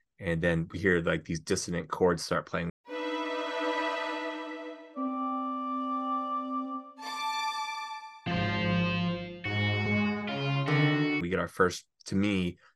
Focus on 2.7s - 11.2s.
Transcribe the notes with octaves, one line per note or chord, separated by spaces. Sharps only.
D4 D#4 B4 E5
C4 D5
A5 D6
G#1 F3 C5
G#2 F#4
G#3
C#3 F4
D3 D#3 F#4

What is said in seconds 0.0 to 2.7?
And then we hear like these dissonant chords start playing.